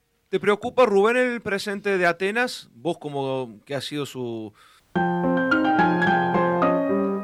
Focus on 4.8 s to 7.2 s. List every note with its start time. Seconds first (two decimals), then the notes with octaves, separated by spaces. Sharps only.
4.95 F3 G5 G6
5.24 C4
5.37 G6
5.51 D#4 F6
5.65 G5 G6
5.78 F3 G#5 G#6
6.02 G#6
6.07 F3 G5 G6
6.34 F3 C5 C6
6.62 C#4 D#5 D#6
6.89 G3